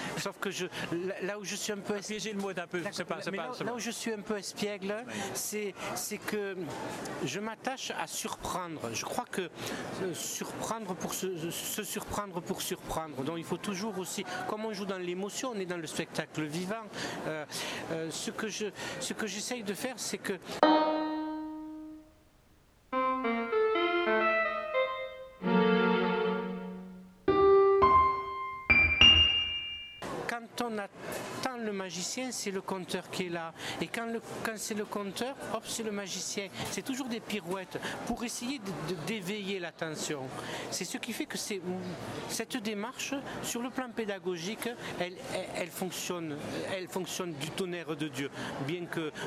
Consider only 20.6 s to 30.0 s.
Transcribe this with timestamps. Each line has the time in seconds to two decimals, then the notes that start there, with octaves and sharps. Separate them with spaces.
20.63 D#4
22.93 C4
23.24 A#3
23.52 A4
23.75 F4
24.06 A3
24.21 E5
24.45 D#5
24.74 C5
25.42 F#3 A#3 A4
27.28 G4
27.82 C6
28.70 D7
29.01 F7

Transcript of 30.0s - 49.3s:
quand on attend le magicien, c'est le conteur qui est là. Et quand c'est le conteur, hop, c'est le magicien. C'est toujours des pirouettes pour essayer d'éveiller l'attention. C'est ce qui fait que cette démarche, sur le plan pédagogique, elle, fonctionne, elle fonctionne du tonnerre de Dieu. Bien que